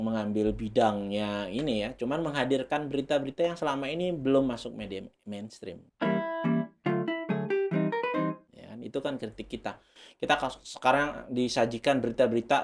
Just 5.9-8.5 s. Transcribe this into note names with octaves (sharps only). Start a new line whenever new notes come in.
E3 G3 A#3 C#4 E4
E3 G3 A#3 C#4
D3 F#3 A3 F4
E4
D3 F#3 A3 G#4
G4
E3 G3 C4 D#4
A#4
B4
E3 G3 C4 D#4 C5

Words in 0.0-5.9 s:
mengambil bidangnya ini ya cuman menghadirkan berita-berita yang selama ini belum masuk media mainstream